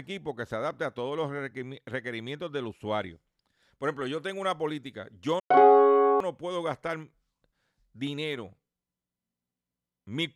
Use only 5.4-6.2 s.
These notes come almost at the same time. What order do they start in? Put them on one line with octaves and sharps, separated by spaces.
F#5 C#4 G#4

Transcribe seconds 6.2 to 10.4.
no puedo gastar dinero, mil